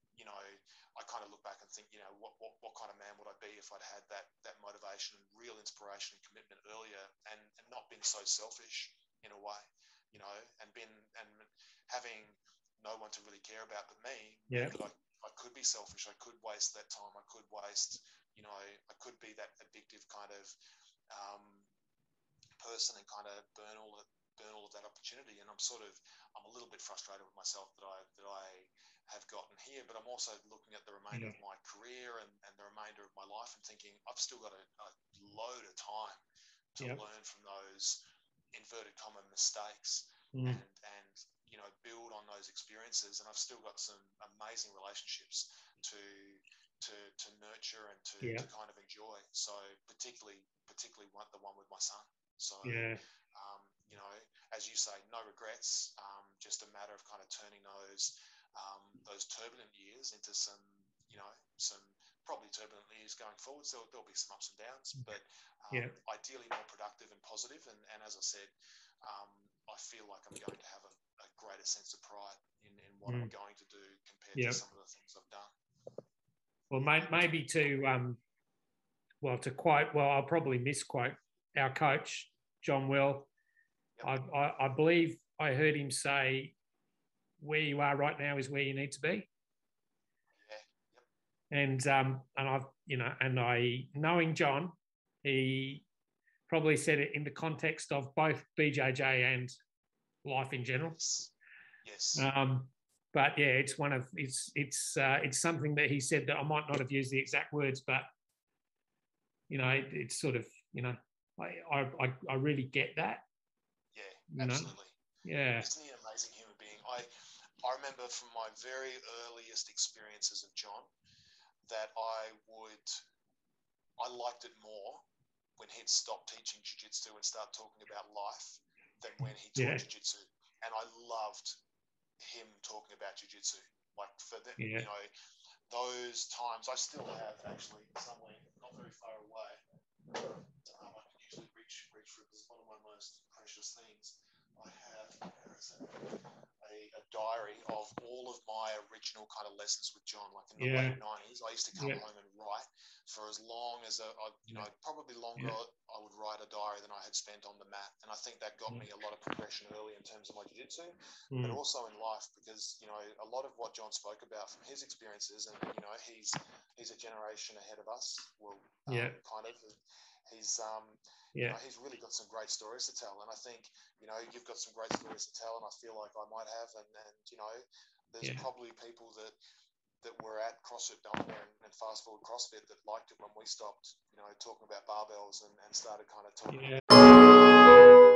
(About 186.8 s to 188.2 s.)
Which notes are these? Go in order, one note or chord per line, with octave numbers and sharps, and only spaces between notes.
B1 G#4 C6
B4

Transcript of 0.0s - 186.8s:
you know, I kind of look back and think, you know, what, what what kind of man would I be if I'd had that that motivation and real inspiration and commitment earlier, and and not been so selfish in a way, you know, and been and having no one to really care about but me. Yeah. I, I could be selfish. I could waste that time. I could waste, you know, I could be that addictive kind of um, person and kind of burn all of burn all of that opportunity. And I'm sort of, I'm a little bit frustrated with myself that I that I have gotten here. But I'm also looking at the remainder yeah. of my career and, and the remainder of my life and thinking I've still got a, a load of time to learn from those inverted comma mistakes mm. and and you know build on those experiences and I've still got some amazing relationships to to to nurture and to, yeah. to kind of enjoy so particularly particularly one, the one with my son so yeah um, you know as you say no regrets um, just a matter of kind of turning those um, those turbulent years into some you know some probably turbulent years going forward so there'll be some ups and downs but um, yeah. ideally more productive and positive and, and as I said um, I feel like I'm going to have a, a greater sense of pride in, in what mm. I'm going to do compared yep. to some of the things I've done. Well, may, maybe to um, well to quote, well, I'll probably misquote our coach John Will. I, I, I believe I heard him say, "Where you are right now is where you need to be." and um, and I've you know, and I knowing John, he probably said it in the context of both BJJ and life in general. Yes. Um, but yeah, it's one of it's it's uh, it's something that he said that I might not have used the exact words, but you know, it, it's sort of you know, I I I really get that. Yeah, absolutely. Know? Yeah. Isn't he an amazing human being? I I remember from my very earliest experiences of John that I would I liked it more when he'd stop teaching jiu-jitsu and start talking about life than when he taught yeah. jiu-jitsu. And I loved him talking about jiu-jitsu. Like for the, yeah. you know, those times I still have actually somewhere not very far away. Um, I can usually reach reach for it because it's one of my most precious things. I have? A, a, diary of all of my original kind of lessons with John. Like in the yeah. late nineties, I used to come yeah. home and write for as long as a, I, you know, probably longer. Yeah. I would write a diary than I had spent on the mat, and I think that got me a lot of progression early in terms of my jiu-jitsu, mm. but also in life because you know a lot of what John spoke about from his experiences, and you know he's he's a generation ahead of us. Well, um, yeah, kind of he's um, yeah. You know, he's really got some great stories to tell, and I think you know you've got some great stories to tell, and I feel like I might have, and and you know, there's yeah. probably people that that were at CrossFit Ballina and, and, fast forward CrossFit that liked it when we stopped, you know, talking about barbells and, and started kind of talking yeah.